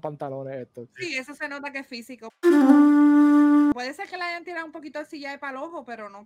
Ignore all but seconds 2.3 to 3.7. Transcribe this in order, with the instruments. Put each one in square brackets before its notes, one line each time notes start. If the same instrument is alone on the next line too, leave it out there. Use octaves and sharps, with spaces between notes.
[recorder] F4
D4
C4
D4